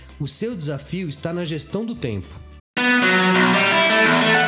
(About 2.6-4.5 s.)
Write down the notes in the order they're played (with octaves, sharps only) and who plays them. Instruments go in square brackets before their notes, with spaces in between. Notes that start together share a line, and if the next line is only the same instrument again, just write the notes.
[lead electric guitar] B3
F#3
B1
G3
E4
A3
E2
A3
F#5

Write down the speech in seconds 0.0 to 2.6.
O seu desafio está na gestão do tempo.